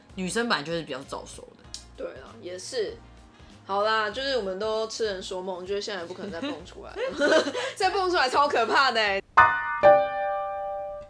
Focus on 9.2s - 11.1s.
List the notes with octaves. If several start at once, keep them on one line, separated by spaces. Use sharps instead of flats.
A#5 C6 D6 D#6 F#6 A6
D5 G5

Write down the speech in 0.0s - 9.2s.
女生本来就是比较早熟的。对啊，也是。好啦，就是我们都痴人说梦，觉得现在不可能再蹦出来了，再蹦出来超可怕的欸。